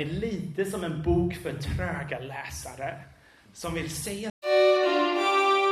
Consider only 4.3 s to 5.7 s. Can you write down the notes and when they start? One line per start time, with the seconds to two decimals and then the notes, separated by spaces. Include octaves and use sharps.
4.44 F#4 D5
4.84 D4 F4
5.15 G4 D6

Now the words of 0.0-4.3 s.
är lite som en bok för tröga läsare som vill säga